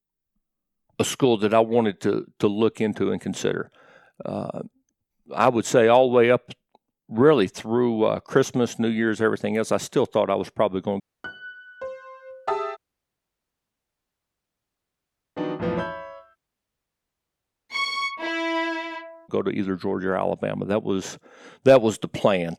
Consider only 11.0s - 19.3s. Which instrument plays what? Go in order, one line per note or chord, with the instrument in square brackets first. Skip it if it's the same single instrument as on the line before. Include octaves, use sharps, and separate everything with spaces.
[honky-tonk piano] F#6
C5
G4 G#4 E5 A5 D#6 E6
[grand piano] D#3 F3 F#3 B3 D4 D#4
B1 F2 A2 E3 F3 B3
C#5 E5 B5 E6 G6
[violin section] C#6
E4